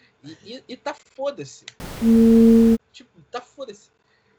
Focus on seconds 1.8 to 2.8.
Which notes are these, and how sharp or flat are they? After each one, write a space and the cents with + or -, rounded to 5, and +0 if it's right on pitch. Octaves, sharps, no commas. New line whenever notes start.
A#3 -40